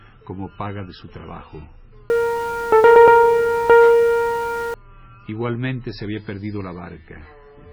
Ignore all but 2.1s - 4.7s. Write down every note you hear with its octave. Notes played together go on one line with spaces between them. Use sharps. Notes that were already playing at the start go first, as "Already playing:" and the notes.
Already playing: A#4
A4
A#4
A#4
A#4
A#4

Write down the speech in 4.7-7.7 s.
Igualmente se había perdido la barca.